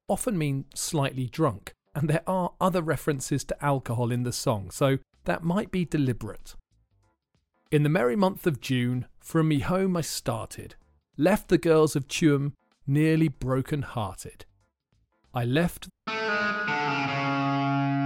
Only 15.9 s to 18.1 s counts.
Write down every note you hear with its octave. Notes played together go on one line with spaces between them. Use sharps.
A3
G#3
D3
C#3
C#3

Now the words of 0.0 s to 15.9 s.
often mean slightly drunk, and there are other references to alcohol in the song, so that might be deliberate. In the merry month of June, from me home I started, left the girls of Tuam nearly broken hearted. I left